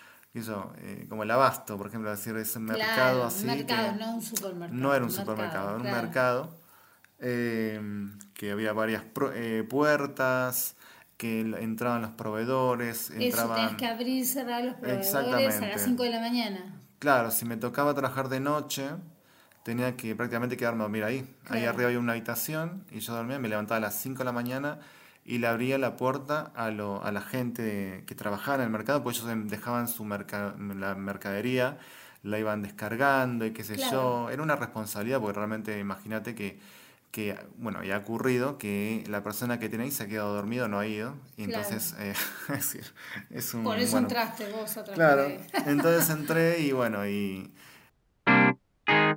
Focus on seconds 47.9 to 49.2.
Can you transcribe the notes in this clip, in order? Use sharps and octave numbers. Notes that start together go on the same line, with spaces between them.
C3 G3 A#3 D4
D#3 G#3 D#4 G#4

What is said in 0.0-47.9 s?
eso, eh, como el abasto, por ejemplo, decir, ese mercado Claro, así. un mercado, que- no un supermercado. no era un mercado, supermercado, era un claro. mercado eh, que había varias eh, puertas, que entraban los proveedores, Eso, entraban... tenés que abrir y cerrar los proveedores a las 5 de la mañana. Claro, si me tocaba trabajar de noche, tenía que prácticamente quedarme a dormir ahí. Ahí arriba había una habitación y yo dormía, me levantaba a las 5 de la mañana y le abría la puerta a, lo- a la gente que trabajaba en el mercado, pues ellos dejaban su merca- la mercadería, la iban descargando y qué sé Claro. yo. Era una responsabilidad porque realmente imagínate que, que, bueno, ya ha ocurrido que la persona que tenéis se ha quedado dormido, no ha ido. Y Claro. entonces, eh, es decir, es un... Por eso bueno, entraste vos otra Claro, entonces entré y bueno, y,